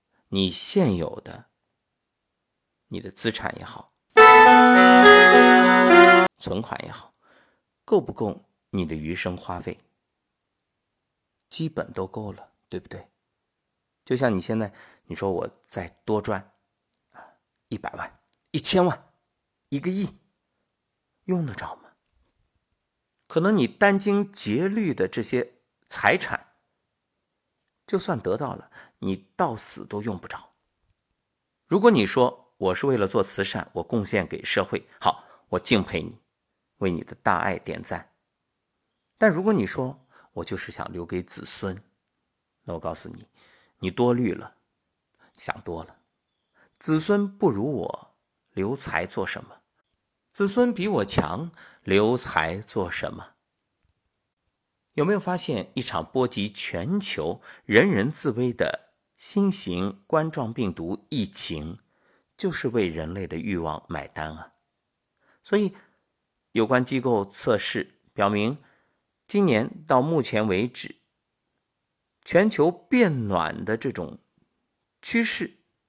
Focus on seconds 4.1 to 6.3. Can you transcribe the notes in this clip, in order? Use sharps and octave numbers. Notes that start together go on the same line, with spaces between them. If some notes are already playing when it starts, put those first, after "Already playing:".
B3 A4
B3
F#3
F#3 G#4
B3
F#3
F#3 F4